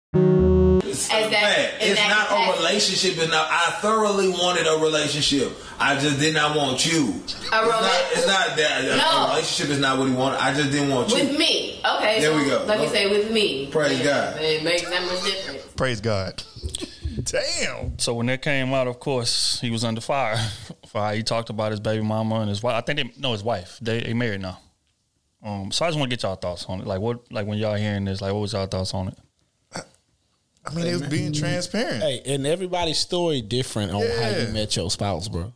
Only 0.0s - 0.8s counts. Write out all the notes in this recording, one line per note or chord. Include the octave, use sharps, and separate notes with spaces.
D#3 F#3
D#2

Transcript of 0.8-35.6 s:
it's as that. bad. It's that not a relationship. It's. I thoroughly wanted a relationship. I just did not want you. A it's, not, it's not that. No. A relationship is not what he wanted. I just didn't want you. With me. Okay. There so we go. Let me say with me. Praise God. It makes that much difference. Praise God. Damn. So when that came out, of course, he was under fire. For how he talked about his baby mama and his wife. I think they no his wife. They they married now. Um, so I just want to get y'all thoughts on it. Like what? Like when y'all hearing this, like what was y'all thoughts on it? I mean, it was being transparent. Hey, and everybody's story different on how you met your spouse, bro.